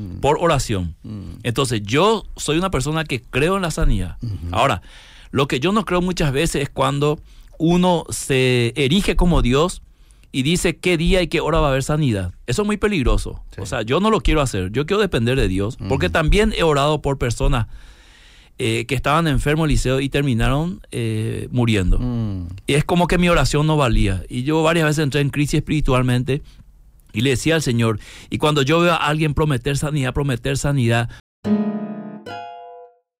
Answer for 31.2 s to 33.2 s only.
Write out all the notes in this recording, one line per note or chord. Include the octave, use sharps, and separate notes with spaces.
D3 F3 G#3 A3 B3 A4
B4 F5 G#5